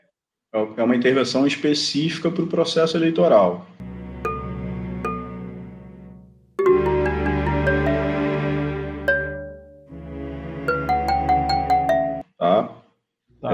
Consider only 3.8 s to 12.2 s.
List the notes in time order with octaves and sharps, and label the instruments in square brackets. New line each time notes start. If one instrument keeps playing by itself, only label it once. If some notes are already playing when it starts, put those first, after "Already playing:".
Already playing: [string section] C#2 B2 F#3
[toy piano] A4
A4
G4
[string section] D2 D3 G3 [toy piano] F#4
[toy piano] E4
D4
D4
E4
C#5
E5
C#5
[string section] D2 C#3 E3
[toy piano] B4
F#5
G5
F#5
G5
F#5
E5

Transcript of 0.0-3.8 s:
é uma intervenção específica para o processo eleitoral,